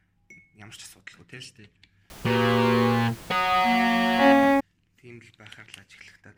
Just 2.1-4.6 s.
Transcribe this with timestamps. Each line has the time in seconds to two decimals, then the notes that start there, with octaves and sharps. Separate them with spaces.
2.25 A#2 F#4 G4 B4
3.31 C#5 F#5 D#6
3.64 A#3
4.19 C#4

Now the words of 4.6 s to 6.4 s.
Тийм л байхаар л ажиглах таа.